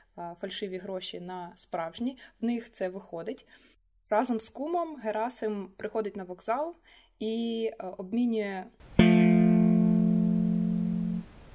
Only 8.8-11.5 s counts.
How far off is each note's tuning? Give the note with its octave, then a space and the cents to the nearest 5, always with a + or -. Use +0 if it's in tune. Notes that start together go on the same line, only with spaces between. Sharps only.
F3 +5 A3 +0